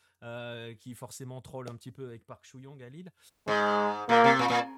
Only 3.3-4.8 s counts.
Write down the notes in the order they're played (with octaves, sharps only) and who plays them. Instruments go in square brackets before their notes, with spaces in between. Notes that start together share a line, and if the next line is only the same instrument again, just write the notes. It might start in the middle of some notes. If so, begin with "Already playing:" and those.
[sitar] G#2 [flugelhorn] G#3
[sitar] A#2 [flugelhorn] A#3
[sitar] C3
A#2
A#2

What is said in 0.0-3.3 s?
Euh, qui forcément troll un petit peu avec Park Chouillong à Lille.